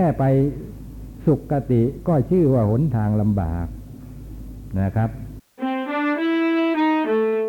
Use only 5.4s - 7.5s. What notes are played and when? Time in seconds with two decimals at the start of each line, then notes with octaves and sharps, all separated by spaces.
5.59 C4
5.88 D4
6.18 E4
6.76 D#4
7.06 A3